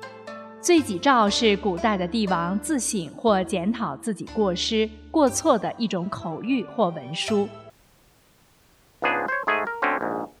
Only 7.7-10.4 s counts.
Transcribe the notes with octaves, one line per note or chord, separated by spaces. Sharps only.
C#2 G#2 B3 D4 G#4 C5
C5 C#5
G#2 G#3 A3 G#4 G#5
A#4
D2 D3 C4 C#4
A#1 G#2